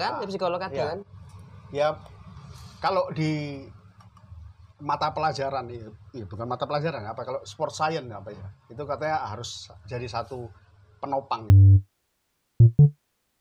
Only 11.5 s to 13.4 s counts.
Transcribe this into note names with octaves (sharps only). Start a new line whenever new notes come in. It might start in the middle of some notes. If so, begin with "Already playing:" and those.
Already playing: G2
A#2
D3